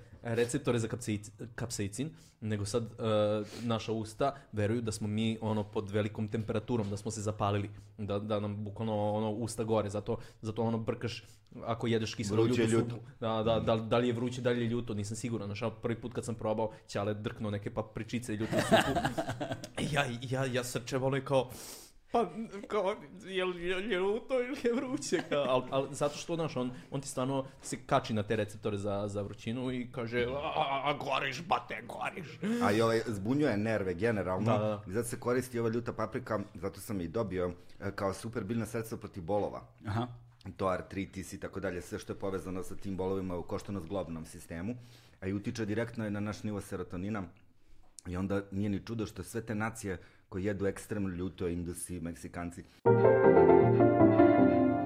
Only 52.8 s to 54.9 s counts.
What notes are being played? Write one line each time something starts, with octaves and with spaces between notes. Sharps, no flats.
A#2 G3 G4 A#4
A4 C5
F2 E3 G3 G4 A#4
F4 A4
F4 A4
A#2 G3
D4 F4
A2 G3 E4
D4 F4
F2 C3 G3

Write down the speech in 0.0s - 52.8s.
receptore za kapsaic, kapsaicin, nego sad uh, naša usta veruju da smo mi ono pod velikom temperaturom, da smo se zapalili, da, da nam bukvalno ono usta gore, zato, zato ono brkaš ako jedeš kiselo ljuto. supu. Da, da, da, da li je vruće, da li je ljuto, nisam siguran. Znaš, prvi put kad sam probao, ćale drknuo neke papričice i ljutu supu. ja, ja, ja srčevalo i kao, pa, kao, je li je, je ljuto ili je vruće? Kao, al, al, zato što, znaš, on, on ti stvarno se kači na te receptore za, za vrućinu i kaže, a, a, goriš, bate, goriš. A i ovaj zbunjuje nerve generalno. Da, da, da. I zato se koristi ova ljuta paprika, zato sam je i dobio e, kao super biljno sredstvo protiv bolova. Aha. To artritis i tako dalje, sve što je povezano sa tim bolovima u koštano-zglobnom sistemu, a i utiče direktno na naš nivo serotonina. I onda nije ni čudo što sve te nacije koje jedu ekstremno ljuto, Indusi, Meksikanci,